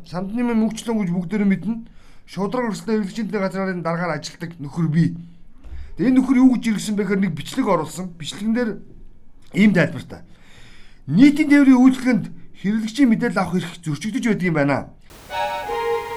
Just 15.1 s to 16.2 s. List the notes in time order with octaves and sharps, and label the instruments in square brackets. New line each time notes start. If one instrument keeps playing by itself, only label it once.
[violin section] D5 F#5 G#5 A#5 E6
G#4 A#4 C6